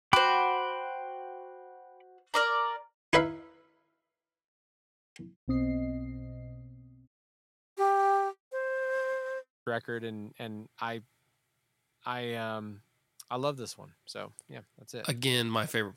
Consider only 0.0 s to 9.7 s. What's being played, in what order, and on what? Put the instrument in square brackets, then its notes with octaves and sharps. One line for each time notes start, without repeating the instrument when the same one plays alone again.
[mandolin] F#4 C5 [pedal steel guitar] G5 B5 D6
[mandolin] A#4 D5 A#5
[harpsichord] D#4 E4 B4 E5 F5
[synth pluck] B1 B2 C4 D#5 C7
[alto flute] G4
C5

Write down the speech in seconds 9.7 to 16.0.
record, and and I, I um, I love this one. So yeah, that's it. again, my favorite